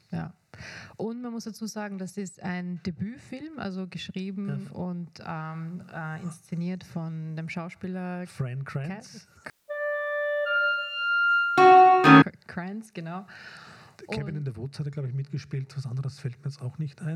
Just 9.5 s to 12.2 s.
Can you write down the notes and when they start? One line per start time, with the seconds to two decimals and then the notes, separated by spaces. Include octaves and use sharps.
9.70 D5
10.46 F6
11.58 F#4
12.04 D#3 A3 C#4 D#6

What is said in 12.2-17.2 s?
Kranz, genau. Kevin in the Woods hat er, glaube ich, mitgespielt. Was anderes fällt mir jetzt auch nicht ein.